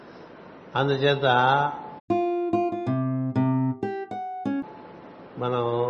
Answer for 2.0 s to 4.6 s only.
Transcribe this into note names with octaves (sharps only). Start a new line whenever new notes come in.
F4
F4
F4
C3
C3
G4
F#5
C#4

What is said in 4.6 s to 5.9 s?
మనం